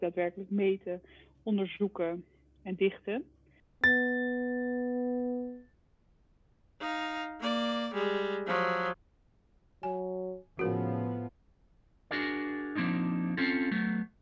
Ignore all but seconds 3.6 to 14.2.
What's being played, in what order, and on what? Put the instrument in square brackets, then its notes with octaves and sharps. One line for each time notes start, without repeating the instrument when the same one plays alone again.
[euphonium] B3 [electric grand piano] A6
[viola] D#4 F5
A#3 D5
G3 G#3
F3 F#3
[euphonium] F#3 [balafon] G#5
[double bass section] A2 F3 B3 [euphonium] C#3 [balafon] F#4 A#4
[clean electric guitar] D4 F#4 G#4 A#4 D5
F3 A#3 C4 D4 D#4
C4 C#4 F4 A4
F#3 A3 B3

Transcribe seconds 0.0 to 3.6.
daadwerkelijk meten, onderzoeken en dichten.